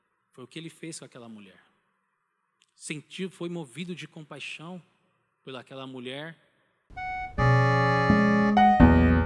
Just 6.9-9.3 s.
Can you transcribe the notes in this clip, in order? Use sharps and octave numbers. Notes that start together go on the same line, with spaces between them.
F#5
B2 F3 C#4 G#4 D5
G#3
D#5 F#5
A#1 E2 E3 F#3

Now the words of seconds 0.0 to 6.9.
Foi o que ele fez com aquela mulher. Sentiu, foi movido de compaixão pelaquela mulher